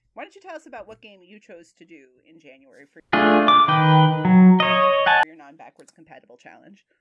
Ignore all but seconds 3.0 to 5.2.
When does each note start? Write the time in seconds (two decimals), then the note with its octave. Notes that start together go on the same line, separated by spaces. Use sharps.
3.13 A3 D4 F4 G#4
3.48 D6
3.68 D#3 B4 G5
4.25 F#3
4.60 C#5 D#5
5.06 F#5 G#5 A5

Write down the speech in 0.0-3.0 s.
why don't you tell us about what game you chose to do in January for